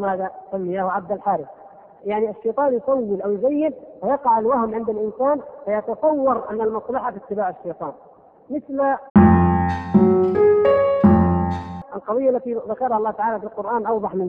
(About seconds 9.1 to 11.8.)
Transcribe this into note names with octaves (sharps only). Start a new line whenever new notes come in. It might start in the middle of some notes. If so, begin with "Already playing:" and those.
F2
F#3
G#4
C#5
F2